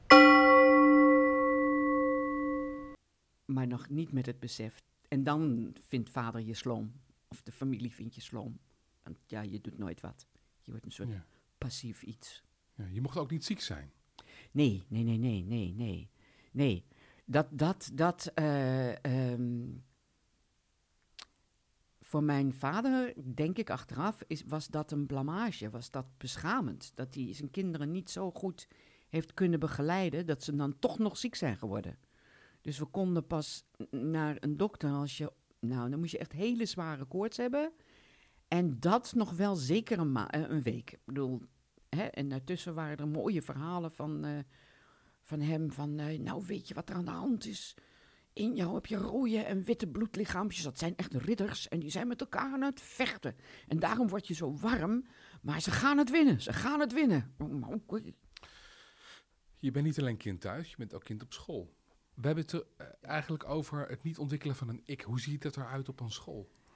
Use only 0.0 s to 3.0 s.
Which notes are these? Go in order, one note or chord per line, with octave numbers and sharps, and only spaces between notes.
D4 C5 C#6 B6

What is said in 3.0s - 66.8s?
Maar nog niet met het besef. En dan vindt vader je sloom. Of de familie vindt je sloom. Want ja, je doet nooit wat. Je wordt een soort Ja. passief iets. Ja, je mocht ook niet ziek zijn. Nee, nee, nee, nee, nee, nee. Nee, dat, dat, dat, eh, ehm, voor mijn vader, denk ik achteraf, is, was dat een blamage, was dat beschamend. Dat hij zijn kinderen niet zo goed heeft kunnen begeleiden, dat ze dan toch nog ziek zijn geworden. Dus we konden pas naar een dokter als je, nou, dan moest je echt hele zware koorts hebben. En dat nog wel zeker een, eh, een week. Ik bedoel, Hè? En daartussen waren er mooie verhalen van, eh, van hem. Van, eh, nou, weet je wat er aan de hand is? In jou heb je rode en witte bloedlichaampjes. Dat zijn echt ridders. En die zijn met elkaar aan het vechten. En daarom word je zo warm. Maar ze gaan het winnen. Ze gaan het winnen. Oh. Je bent niet alleen kind thuis, je bent ook kind op school. We hebben het er eh, eigenlijk over het niet ontwikkelen van een ik. Hoe ziet dat eruit op een school?